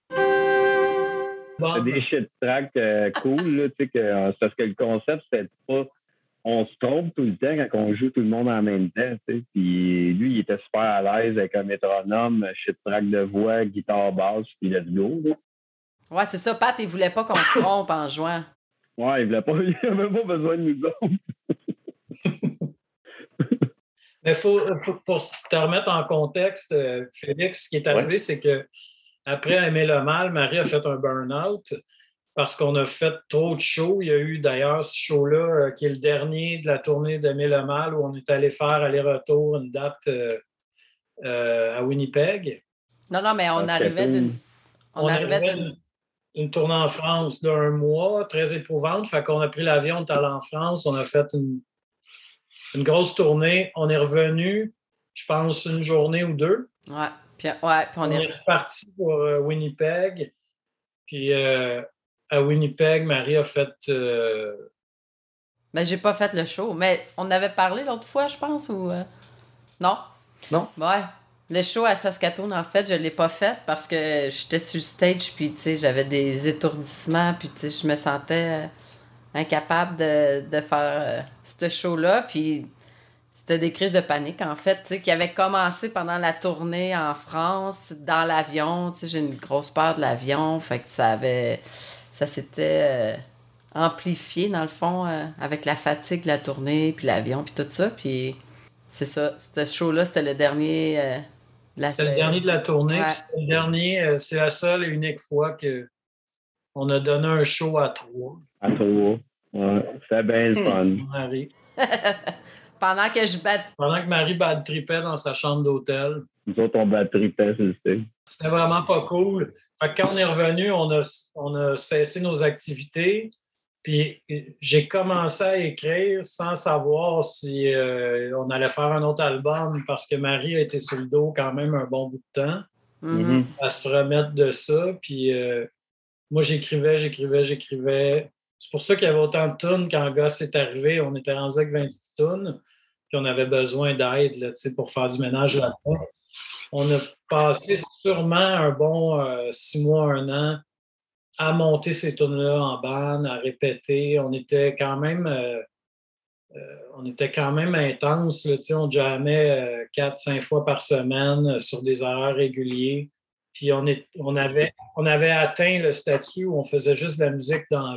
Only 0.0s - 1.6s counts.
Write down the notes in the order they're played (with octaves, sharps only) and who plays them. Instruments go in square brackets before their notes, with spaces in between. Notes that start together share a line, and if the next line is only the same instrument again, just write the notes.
[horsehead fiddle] G4 C5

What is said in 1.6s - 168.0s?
des shit tracks euh, cool, là, tu sais, que, parce que le concept, c'était pas. On se trompe tout le temps quand on joue tout le monde en même temps, tu sais. Puis lui, il était super à l'aise avec un métronome, shit track de voix, guitare basse, puis let's go, là. Ouais, c'est ça. Pat, il voulait pas qu'on se trompe en jouant. Ouais, il voulait pas. Il avait pas besoin de nous autres. Mais faut, pour te remettre en contexte, euh, Félix, ce qui est arrivé, c'est que après Aimer le mal, Marie a fait un burn-out parce qu'on a fait trop de shows. Il y a eu d'ailleurs ce show-là euh, qui est le dernier de la tournée d'Aimer le mal où on est allé faire aller-retour une date euh, à Winnipeg. Non, non, mais on arrivait d'une. On, arrivait d'une tournée en France d'un mois, très éprouvante. Fait qu'on a pris l'avion, on est allé en France, on a fait une une grosse tournée. On est revenu, je pense, une journée ou deux. Ouais. Puis, ouais, puis on, est reparti pour euh, Winnipeg. Puis euh, à Winnipeg, Marie a fait. Euh... Ben, j'ai pas fait le show, mais on avait parlé l'autre fois, je pense, ou. Euh, non? Non. Ouais. Le show à Saskatoon, en fait, je l'ai pas fait parce que j'étais sur le stage, puis, tu sais, j'avais des étourdissements, puis, tu sais, je me sentais incapable de, de faire euh, ce show-là. Puis c'était des crises de panique, en fait, tu sais, qui avaient commencé pendant la tournée en France, dans l'avion. Tu sais, j'ai une grosse peur de l'avion, fait que ça avait. Ça s'était euh, amplifié, dans le fond, euh, avec la fatigue de la tournée, puis l'avion, puis tout ça. Puis c'est ça. Ce show-là, c'était le dernier. c'était le dernier de la tournée. le dernier, c'est la seule et unique fois que on a donné un show à trois. À trois. Ouais, c'est bien le fun. Marie. Pendant que je batte. Pendant que Marie bad tripait dans sa chambre d'hôtel. Nous autres, on bad tripait, c'était. C'était vraiment pas cool. Fait que quand on est revenu, on a, on a cessé nos activités. Puis j'ai commencé à écrire sans savoir si euh, on allait faire un autre album parce que Marie a été sur le dos quand même un bon bout de temps mm-hmm. à se remettre de ça. Puis euh, moi, j'écrivais, j'écrivais, j'écrivais. C'est pour ça qu'il y avait autant de tunes quand Goss est arrivé. On était rendu avec 26 tunes, puis on avait besoin d'aide pour faire du ménage là-dedans. On a passé sûrement un bon euh, six mois, un an à monter ces tunes-là en bande, à répéter. On était quand même. Euh, euh, on était quand même intense. Là, on jamais quatre, cinq fois par semaine sur des horaires réguliers. Puis on, avait, atteint le statut où on faisait juste de la musique dans la